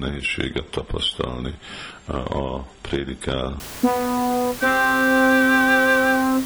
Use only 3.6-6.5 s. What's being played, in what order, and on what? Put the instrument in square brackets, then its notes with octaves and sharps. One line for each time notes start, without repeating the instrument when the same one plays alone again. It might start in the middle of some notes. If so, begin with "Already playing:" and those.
[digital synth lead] B3
[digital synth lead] C4 [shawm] G4